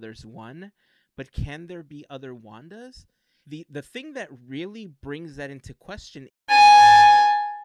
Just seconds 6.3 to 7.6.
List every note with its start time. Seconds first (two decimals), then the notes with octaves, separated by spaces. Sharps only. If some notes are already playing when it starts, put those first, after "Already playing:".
6.49 G#5 A5